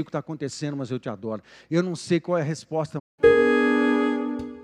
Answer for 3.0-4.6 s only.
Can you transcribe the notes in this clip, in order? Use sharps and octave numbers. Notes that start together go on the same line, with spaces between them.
B3 D4 G#4 A#4